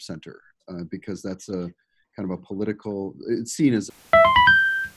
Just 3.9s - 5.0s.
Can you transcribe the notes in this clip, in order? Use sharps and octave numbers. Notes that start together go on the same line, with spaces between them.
E5
C6
B5
G6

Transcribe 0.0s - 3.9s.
center uh, because that's a kind of a political. It's seen as